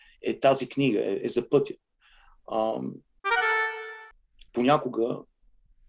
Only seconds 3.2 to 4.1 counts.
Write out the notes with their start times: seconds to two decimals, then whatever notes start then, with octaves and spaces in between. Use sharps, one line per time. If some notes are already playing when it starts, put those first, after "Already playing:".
3.25 G4
3.31 A#4
3.36 F#5
3.42 A4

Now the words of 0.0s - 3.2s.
е тази книга, е, е за пътя. А,